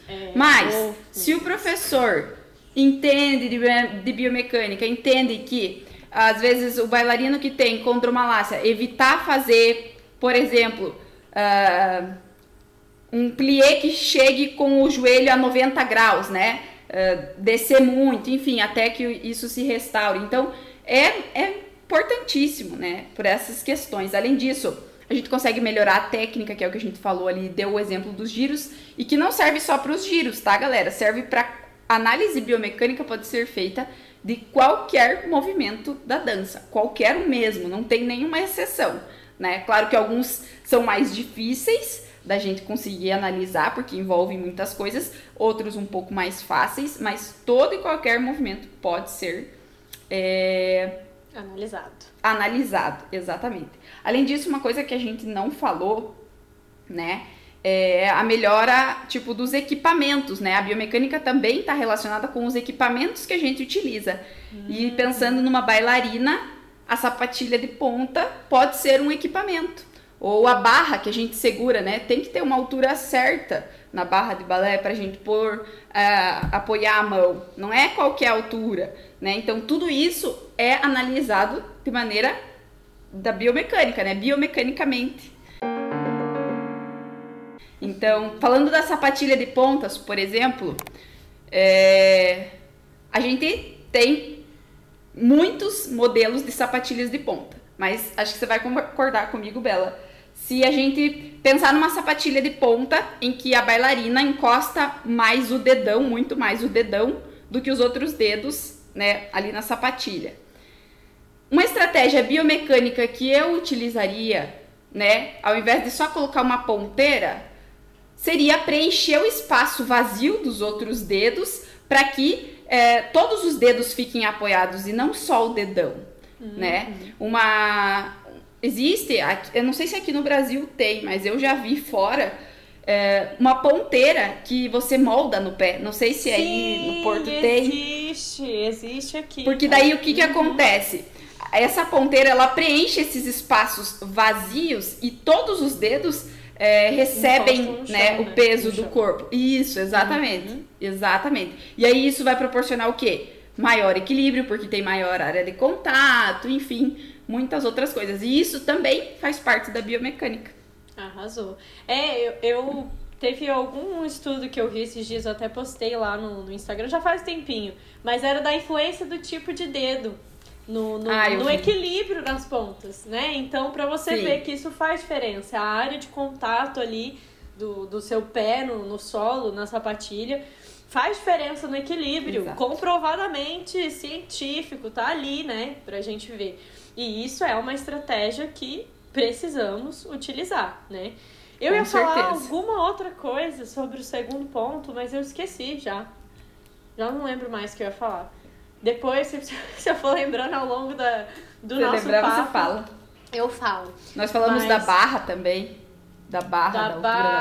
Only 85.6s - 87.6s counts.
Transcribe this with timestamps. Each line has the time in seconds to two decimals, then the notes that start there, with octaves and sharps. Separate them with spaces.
85.62 A#3 G5
85.76 C#4
85.91 D3
86.05 A#3
86.20 A#3
86.35 C#4
86.49 A#3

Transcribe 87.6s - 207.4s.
Então, falando da sapatilha de pontas, por exemplo, é, a gente tem muitos modelos de sapatilhas de ponta. Mas acho que você vai concordar comigo, Bela. Se a gente pensar numa sapatilha de ponta em que a bailarina encosta mais o dedão, muito mais o dedão, do que os outros dedos, né, ali na sapatilha. Uma estratégia biomecânica que eu utilizaria, né, ao invés de só colocar uma ponteira, seria preencher o espaço vazio dos outros dedos para que é, todos os dedos fiquem apoiados e não só o dedão, né? Uma existe, aqui- eu não sei se aqui no Brasil tem, mas eu já vi fora é, uma ponteira que você molda no pé. Não sei se aí no Porto tem. existe, existe aqui. Porque daí o que que acontece? essa ponteira ela preenche esses espaços vazios e todos os dedos é, recebem né, chão, o peso do corpo. Isso, exatamente. Uhum. Exatamente. E aí isso vai proporcionar o quê? Maior equilíbrio, porque tem maior área de contato, enfim, muitas outras coisas. E isso também faz parte da biomecânica. Arrasou. É, eu, eu teve algum estudo que eu vi esses dias, eu até postei lá no, no Instagram, já faz tempinho, mas era da influência do tipo de dedo no, no, ah, no equilíbrio nas pontas, né? Então, para você Sim. ver que isso faz diferença, a área de contato ali do, do seu pé no, no solo, na sapatilha, faz diferença no equilíbrio, Exato. comprovadamente científico, tá ali, né, pra gente ver. E isso é uma estratégia que precisamos utilizar, né? Eu Com ia certeza. falar alguma outra coisa sobre o segundo ponto, mas eu esqueci já. Já não lembro mais o que eu ia falar. Depois, se, se eu for lembrando ao longo da, do Se nosso lembrar, papo, você fala. eu falo. Nós falamos Mas... da barra também. Da barra, da, da altura barra...